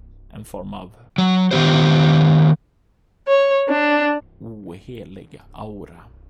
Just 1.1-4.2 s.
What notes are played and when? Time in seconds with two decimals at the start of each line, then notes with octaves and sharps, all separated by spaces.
1.18 F#3
1.51 D#3 B3 G4 C5
3.27 C#5
3.69 D4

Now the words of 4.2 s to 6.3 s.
ohelig aura.